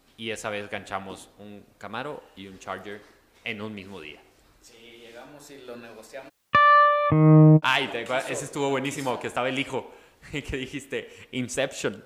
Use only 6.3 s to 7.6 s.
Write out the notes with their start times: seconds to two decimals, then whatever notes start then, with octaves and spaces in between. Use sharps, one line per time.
6.55 D5
7.12 D#3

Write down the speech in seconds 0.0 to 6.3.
y esa vez ganchamos un Camaro y un Charger en un mismo día. Sí, llegamos y lo negociamos.